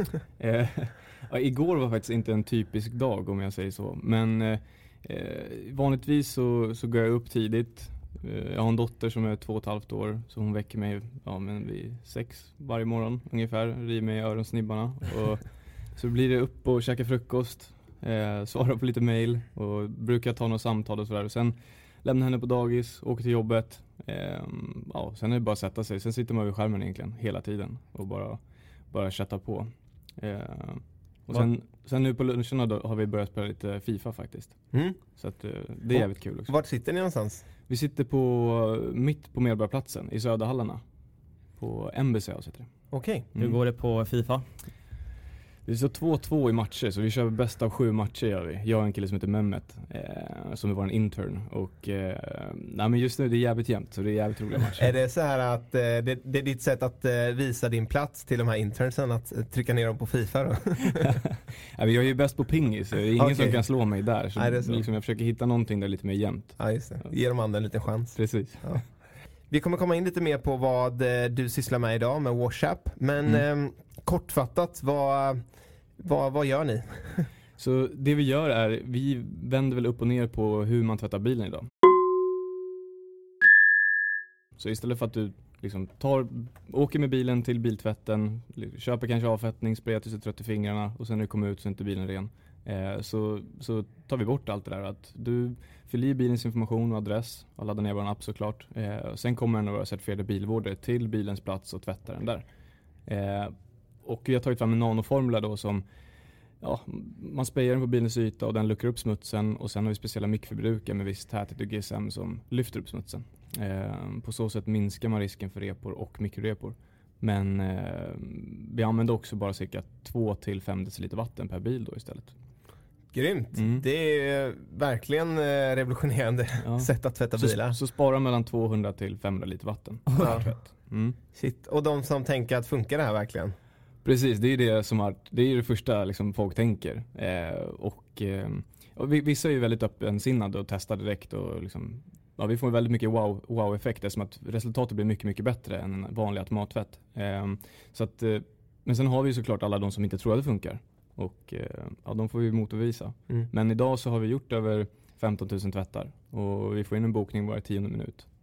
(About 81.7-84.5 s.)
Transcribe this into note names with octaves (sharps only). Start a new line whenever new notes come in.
F#4
G#6 A6